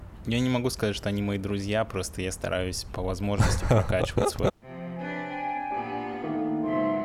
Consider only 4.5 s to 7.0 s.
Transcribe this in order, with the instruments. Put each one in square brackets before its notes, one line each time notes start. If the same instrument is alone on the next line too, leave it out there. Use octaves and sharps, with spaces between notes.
[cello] C3 F3
[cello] C3 D4 [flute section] B4 C#5 G#5
[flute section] G5 G#5
[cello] A#2 B3 [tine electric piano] D4 G4
[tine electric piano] D#3 A3 A#3 [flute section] D4
[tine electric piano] C#2 G#2 [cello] B2 F#3 [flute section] E5 C6